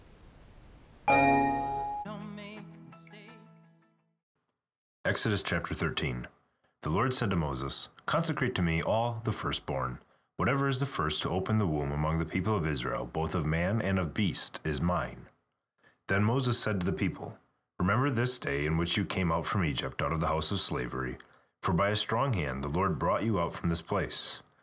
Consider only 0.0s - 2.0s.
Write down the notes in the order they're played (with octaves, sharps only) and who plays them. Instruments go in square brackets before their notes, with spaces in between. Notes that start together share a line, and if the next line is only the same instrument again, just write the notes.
[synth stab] G1 C#3 A#6 [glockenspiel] G#5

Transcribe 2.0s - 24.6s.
Exodus chapter 13. The Lord said to Moses, Consecrate to me all the firstborn. Whatever is the first to open the womb among the people of Israel, both of man and of beast, is mine. Then Moses said to the people, Remember this day in which you came out from Egypt, out of the house of slavery. For by a strong hand the Lord brought you out from this place.